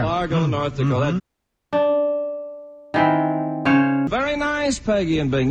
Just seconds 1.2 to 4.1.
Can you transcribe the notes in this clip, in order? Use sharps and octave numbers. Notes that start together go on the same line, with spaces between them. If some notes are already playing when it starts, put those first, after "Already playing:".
D4
D#3 E3 C4
C#3 C5 C#5 F5